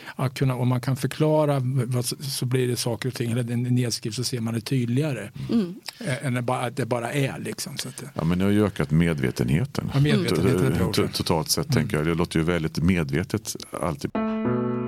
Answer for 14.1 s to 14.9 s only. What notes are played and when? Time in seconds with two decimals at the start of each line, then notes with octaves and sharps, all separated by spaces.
14.15 A3
14.45 B2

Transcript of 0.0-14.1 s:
Att kunna, om man kan förklara vad, så blir det saker och ting, eller det nedskrivs så ser man det tydligare. Mm. Än att det bara är. Liksom, så att, ja, men det har ju ökat medvetenheten. Ja, medvetenheten mm. Totalt sett mm. tänker jag. Det låter ju väldigt medvetet alltid.